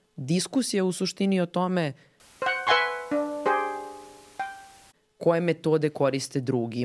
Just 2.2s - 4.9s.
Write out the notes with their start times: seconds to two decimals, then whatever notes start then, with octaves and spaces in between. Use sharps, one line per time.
2.42 C5 F#5
2.67 B4 E5 F#5 G#5 C6 C#6
3.11 D4
3.46 G4 G#4 C5
4.40 G5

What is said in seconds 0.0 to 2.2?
diskusija u suštini o tome